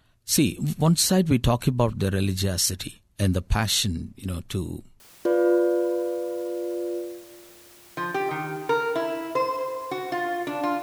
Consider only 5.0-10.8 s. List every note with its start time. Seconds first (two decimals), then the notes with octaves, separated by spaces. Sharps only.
5.25 F4 B4 D5
7.97 F3
8.14 G4
8.31 D#3
8.69 A#4
8.96 E4
9.35 C5
9.91 F#4
10.12 F4
10.47 D4
10.63 F4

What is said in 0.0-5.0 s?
see, one side we talk about the religiosity and the passion, you know, to